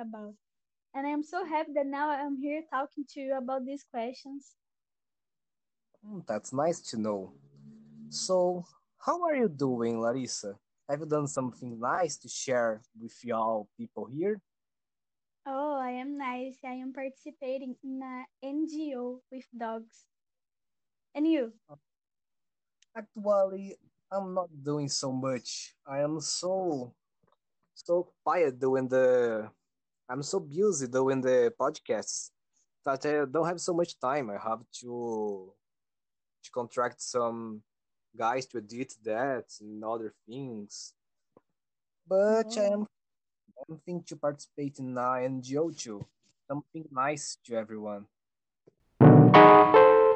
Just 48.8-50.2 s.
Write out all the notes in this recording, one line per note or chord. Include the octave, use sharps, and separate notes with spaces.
B2 D3 D#3 F#3 F#4
D#4 G#4 D#5 F#5 B5 C#6
A4 C5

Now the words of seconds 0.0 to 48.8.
about. And I am so happy that now I'm here talking to you about these questions. Mm, that's nice to know. So, how are you doing, Larissa? Have you done something nice to share with y'all people here? Oh, I am nice. I am participating in a NGO with dogs. And you? Actually, I'm not doing so much. I am so so quiet doing the I'm so busy doing the podcasts that I don't have so much time. I have to to contract some guys to edit that and other things. But I am I'm thinking to participate in an NGO too. Something nice to everyone.